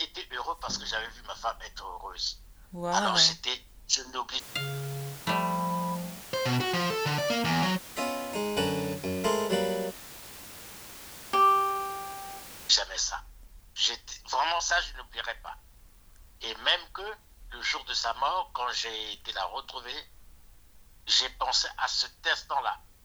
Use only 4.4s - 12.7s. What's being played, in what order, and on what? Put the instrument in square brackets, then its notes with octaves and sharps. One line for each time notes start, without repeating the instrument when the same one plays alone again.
[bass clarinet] C#3 [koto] F5
[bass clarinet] F3 [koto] G3 A3 [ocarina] B5
[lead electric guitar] C5
B2
F#4
F3
A4
D3
D5
A#3
E2
F#3
[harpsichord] B3 C#4 F4 D#5 E5
G#3 D#4
F#2 D3 C#4 F#4 B4 A#5
F#2
G#3 A3 E4 A#4 C5 D#5
F#3 G3 A#3 B4
[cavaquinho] G4